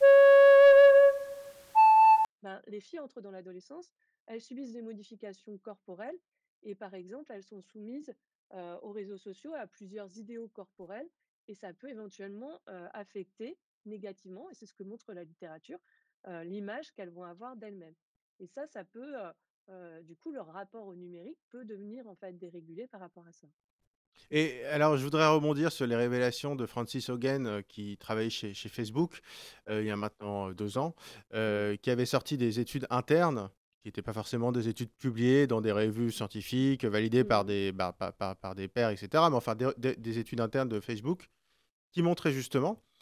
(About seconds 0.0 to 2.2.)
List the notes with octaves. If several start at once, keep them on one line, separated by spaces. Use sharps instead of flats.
C#5
A5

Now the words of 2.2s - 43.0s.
ben, les filles entrent dans l'adolescence, elles subissent des modifications corporelles et par exemple, elles sont soumises, aux réseaux sociaux, à plusieurs idéaux corporels et ça peut éventuellement, affecter négativement et c'est ce que montre la littérature, l'image qu'elles vont avoir d'elles-mêmes et ça, ça peut, du coup, leur rapport au numérique peut devenir, en fait, dérégulé par rapport à ça. Et alors, je voudrais rebondir sur les révélations de Francis Hogan, qui travaillait chez chez Facebook, il y a maintenant, heu, 2 ans, qui avait sorti des études internes, qui étaient pas forcément des études publiées dans des revues scientifiques, validées par Mmh des bah, par par par des pairs et cetera, mais enfin des des des études internes de Facebook, qui montraient justement